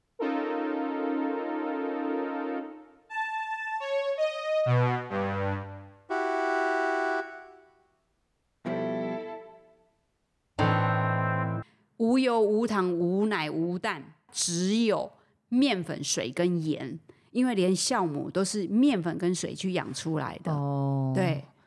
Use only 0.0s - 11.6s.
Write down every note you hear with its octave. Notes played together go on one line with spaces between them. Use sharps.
C#4 D#4 F4 A4 A#4
A5
C#5
D#5
B2
G2
E4 F#4 G4
B2 F3 G3 E4 A4
A2 E3 C4 D4 D#4